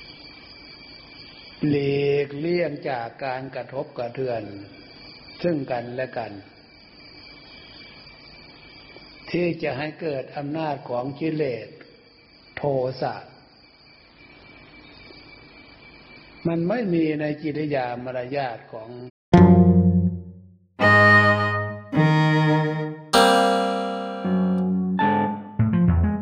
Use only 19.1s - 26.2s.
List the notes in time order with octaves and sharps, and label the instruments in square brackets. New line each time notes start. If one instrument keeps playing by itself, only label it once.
[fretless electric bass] F#2 F3
[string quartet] G#2 G#3 D#5
[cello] D#3 A#4
[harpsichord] G3 A#3 C4
[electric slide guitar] F#2
G#2 D3 A5
[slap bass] A2
F3
E2
G#3